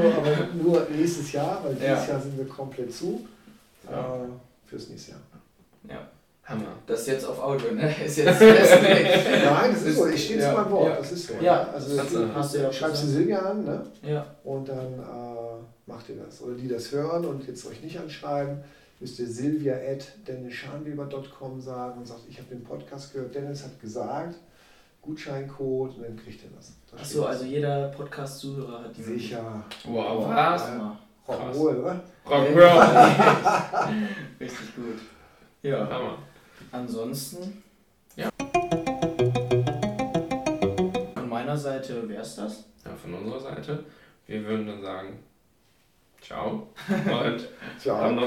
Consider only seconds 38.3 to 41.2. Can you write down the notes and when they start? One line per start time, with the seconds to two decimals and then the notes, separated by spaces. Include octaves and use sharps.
38.40 C#4
38.55 F4
38.72 E3
38.87 C4
39.02 E3
39.19 B2
39.35 B3
39.51 B2
39.67 D3
39.83 G#3
39.99 C4
40.15 E3
40.31 C4
40.47 D#4
40.62 G2
40.78 F#3
40.95 B3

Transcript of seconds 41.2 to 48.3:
von meiner Seite wäre es das. Ja, von unserer Seite. Wir würden dann sagen, ciao. Und ciao. haben noch